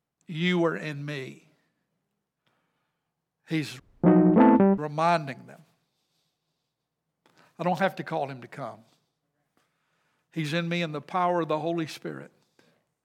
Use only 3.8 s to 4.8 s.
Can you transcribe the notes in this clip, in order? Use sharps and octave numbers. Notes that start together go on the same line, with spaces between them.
F3 F#3 D#4 F#4
A3 B3 C4 E4 A5
G3